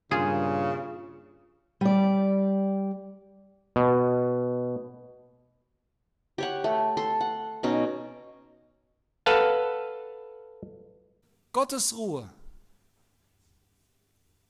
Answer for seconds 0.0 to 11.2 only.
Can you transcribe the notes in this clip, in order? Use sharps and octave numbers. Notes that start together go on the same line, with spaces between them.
G2 A#2 C#3 F4 G#4
G3 D5
B2
G4 C#5 F#5
A3
A4 C6
F#5
B2 C#4 D#4
A4 B4 F5 F#5 A5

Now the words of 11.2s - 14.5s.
Gottesruhe.